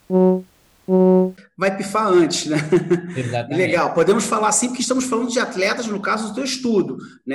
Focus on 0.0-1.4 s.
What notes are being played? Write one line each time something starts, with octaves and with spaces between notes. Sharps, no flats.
F#3
F#3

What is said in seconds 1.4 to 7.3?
vai pifar antes, né? Exatamente. Legal. Podemos falar assim, porque estamos falando de atletas, no caso do teu estudo, né?